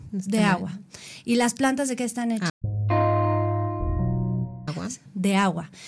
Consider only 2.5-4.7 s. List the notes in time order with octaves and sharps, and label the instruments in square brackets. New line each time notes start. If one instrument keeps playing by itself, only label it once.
[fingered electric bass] G#2
[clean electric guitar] D#4 F4
[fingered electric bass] E1 A1
B2 F#3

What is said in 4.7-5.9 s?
Agua. De agua.